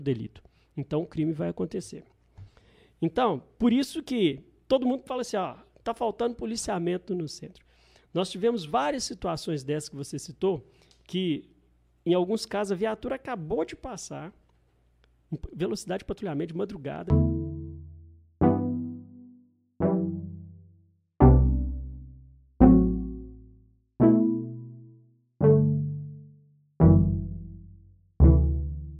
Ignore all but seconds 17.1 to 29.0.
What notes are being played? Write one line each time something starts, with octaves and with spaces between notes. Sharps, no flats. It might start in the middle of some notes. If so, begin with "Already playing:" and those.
Already playing: E2 D3 A3 E4
G2 E3 B3
F#2 E3 G3
C2 C3 G3 B3 D4
A1 A2 F#3 C4 F#4
B2 A3 E4
G2 D3 A3
G1 F#2 E3 G3
D2 C3 E3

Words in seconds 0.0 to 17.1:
delito. Então, o crime vai acontecer. Então, por isso que todo mundo fala assim, ó, tá faltando policiamento no centro. Nós tivemos várias situações dessas que você citou, que em alguns casos a viatura acabou de passar, velocidade de patrulhamento de madrugada,